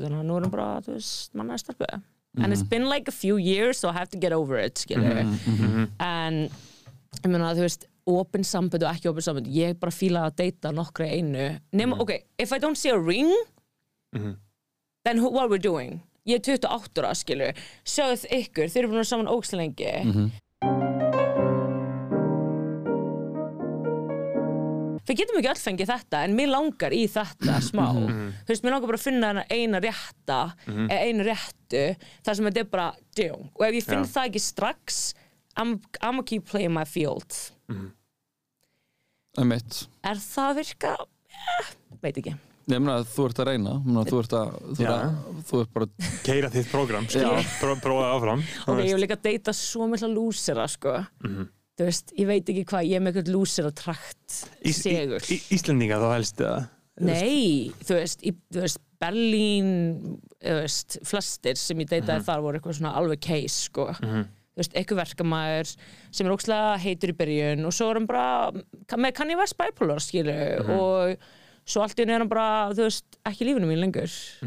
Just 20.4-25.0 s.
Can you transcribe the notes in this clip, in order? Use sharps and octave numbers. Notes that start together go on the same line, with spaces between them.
C3 G3 C#4 G5
F5
D#5
C5
C#5
C3 G3 C#4 C5
D#3 G3 A#3 C#4
D#3 G3 A#3 C#4 A#4
D#4
D#3 A#3 C#4 F4
A#4
C#5
D#3 A#3 C#4